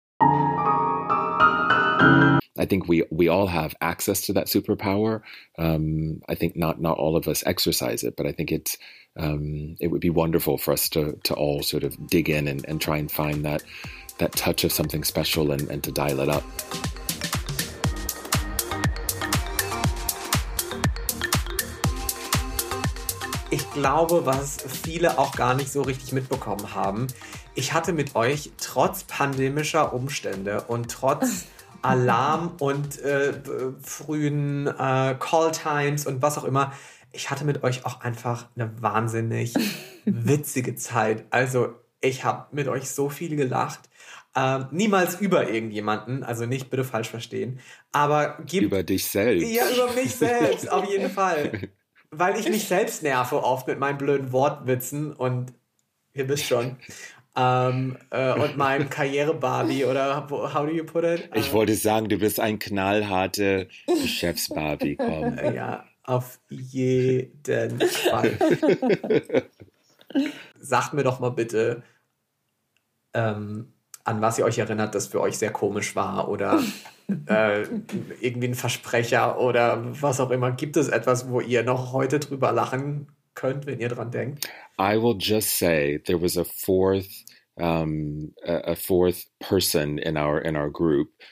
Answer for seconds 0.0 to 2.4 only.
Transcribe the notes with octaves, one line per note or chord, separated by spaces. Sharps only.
F2 D3 G#5 A#5
D6
C#6 D#6
D6 E6
D#6 F6
E6 F#6
F2 C#3 E3 F6 G6
G6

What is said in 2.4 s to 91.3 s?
I think we we all have access to that superpower. Um, I think not not all of us exercise it, but I think it's um, it would be wonderful for us to to all sort of dig in and, and try and find that that touch of something special and, and to dial it up. Ich glaube, was viele auch gar nicht so richtig mitbekommen haben. Ich hatte mit euch trotz pandemischer Umstände und trotz Alarm und äh, frühen äh, Call-Times und was auch immer, ich hatte mit euch auch einfach eine wahnsinnig witzige Zeit. Also ich habe mit euch so viel gelacht. Ähm, niemals über irgendjemanden, also nicht bitte falsch verstehen. Aber gib, über dich selbst. Ja, über mich selbst, auf jeden Fall. Weil ich mich selbst nerve oft mit meinen blöden Wortwitzen und ihr wisst schon. ähm, äh, und meinem Karriere-Barbie oder how do you put it? Ich äh, wollte sagen, du bist ein knallharte Geschäfts-Barbie. Komm. Ja, auf jeden Fall. Sagt mir doch mal bitte, ähm, an was ihr euch erinnert, das für euch sehr komisch war oder äh, irgendwie ein Versprecher oder was auch immer. Gibt es etwas, wo ihr noch heute drüber lachen könnt, wenn ihr dran denkt? I will just say there was a fourth um, a, a, fourth person in our in our group